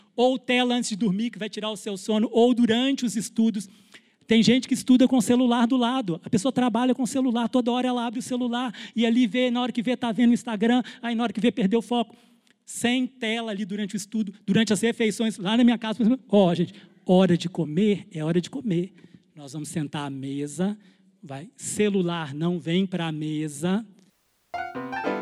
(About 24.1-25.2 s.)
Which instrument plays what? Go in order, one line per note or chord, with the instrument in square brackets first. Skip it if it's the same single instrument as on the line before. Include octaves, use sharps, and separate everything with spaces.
[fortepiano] F5 F#5
C3 B3
G5 A5
G3 B3 D4 E4 F4 A4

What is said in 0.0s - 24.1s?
ou tela antes de dormir, que vai tirar o seu sono, ou durante os estudos. Tem gente que estuda com o celular do lado. A pessoa trabalha com o celular, toda hora ela abre o celular e ali vê, na hora que vê, está vendo o Instagram, aí na hora que vê, perdeu o foco. Sem tela ali durante o estudo, durante as refeições, lá na minha casa, ó, oh, gente, hora de comer é hora de comer. Nós vamos sentar à mesa, vai, celular não vem para a mesa.